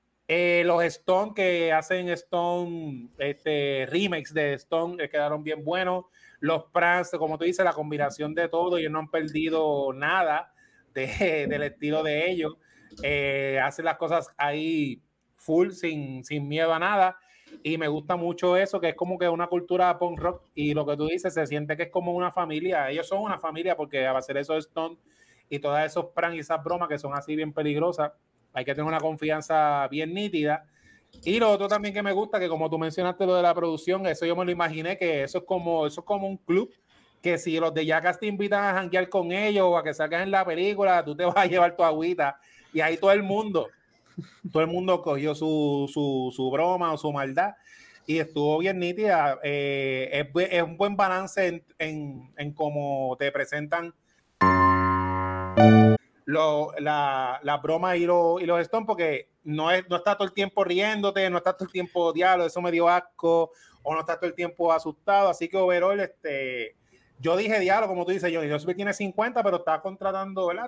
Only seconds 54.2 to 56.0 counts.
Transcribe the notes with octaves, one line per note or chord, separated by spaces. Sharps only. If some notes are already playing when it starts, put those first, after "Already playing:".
F#2 C6 A6
A2 D5 F#5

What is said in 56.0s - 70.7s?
lo, la, la broma y, lo, y los Stones, porque no, es, no está todo el tiempo riéndote, no está todo el tiempo diablo, eso me dio asco, o no está todo el tiempo asustado. Así que overall, este, yo dije diablo, como tú dices, yo, yo tiene 50, pero está contratando, ¿verdad?